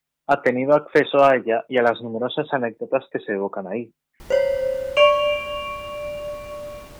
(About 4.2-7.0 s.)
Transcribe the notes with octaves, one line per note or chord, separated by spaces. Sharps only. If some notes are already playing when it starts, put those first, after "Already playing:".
C5 C#5
D5 C#6 D7 F7